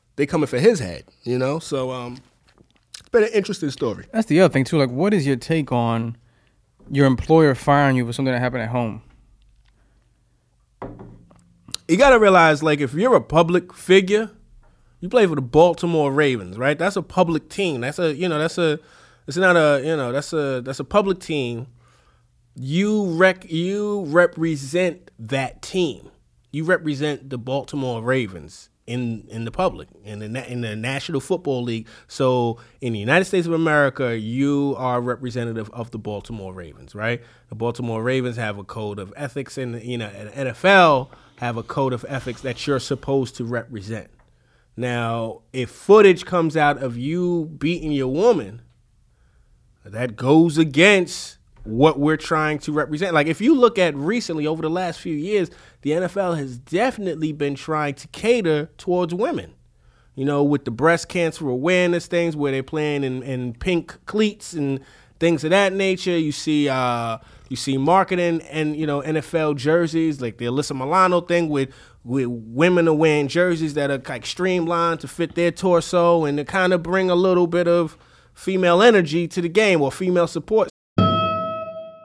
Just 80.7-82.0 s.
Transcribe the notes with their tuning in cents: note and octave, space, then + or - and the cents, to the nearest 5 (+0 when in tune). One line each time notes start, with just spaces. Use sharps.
E5 -30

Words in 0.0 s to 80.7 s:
they coming for his head. You know. So um, it's been an interesting story. That's the other thing too. Like, what is your take on your employer firing you for something that happened at home? You got to realize like if you're a public figure you play for the baltimore ravens right? That's a public team. That's a you know that's a it's not a you know that's a that's a public team. You rec you represent that team. You represent the baltimore ravens in in the public in the in the National Football League. So in the United States of America, you are representative of the Baltimore Ravens, right? The Baltimore Ravens have a code of ethics, and you know, and NFL have a code of ethics that you're supposed to represent. Now, if footage comes out of you beating your woman, that goes against what we're trying to represent. Like if you look at recently over the last few years, the NFL has definitely been trying to cater towards women. You know, with the breast cancer awareness things where they're playing in, in pink cleats and things of that nature. You see uh you see marketing and you know NFL jerseys like the Alyssa Milano thing with with women are wearing jerseys that are like streamlined to fit their torso and to kind of bring a little bit of female energy to the game or female support.